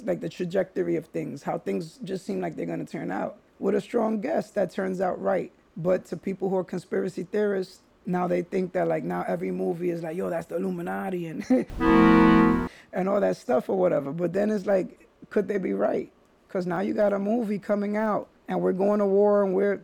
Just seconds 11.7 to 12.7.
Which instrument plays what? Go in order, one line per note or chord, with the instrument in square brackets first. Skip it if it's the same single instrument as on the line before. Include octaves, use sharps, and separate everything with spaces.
[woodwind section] F3 A3 B3 E4 F#4 A#4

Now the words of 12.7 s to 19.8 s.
and all that stuff or whatever. But then it's like, could they be right? Because now you got a movie coming out and we're going to war and we're